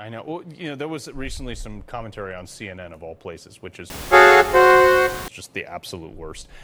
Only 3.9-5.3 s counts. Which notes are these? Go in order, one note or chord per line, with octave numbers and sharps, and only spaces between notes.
F#4 G#4 A4 C#5 F5
F#4 C5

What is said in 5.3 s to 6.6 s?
just the absolute worst.